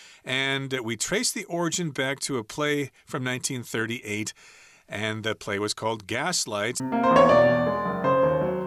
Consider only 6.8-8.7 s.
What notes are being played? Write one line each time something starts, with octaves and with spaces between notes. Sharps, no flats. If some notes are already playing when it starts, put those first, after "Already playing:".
Already playing: C3
A#3
C5
E2
C#5
B2 D5
E2
G#3
F#1
C#3 C5
D#2
F#3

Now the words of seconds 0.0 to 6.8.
and we trace the origin back to a play from 1938 and the play was called Gaslights.